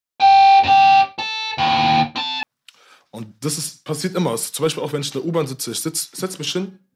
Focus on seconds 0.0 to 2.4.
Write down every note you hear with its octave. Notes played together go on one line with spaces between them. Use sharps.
G#4 G5
F#2 G4
A4
D#2 A2
C4 A5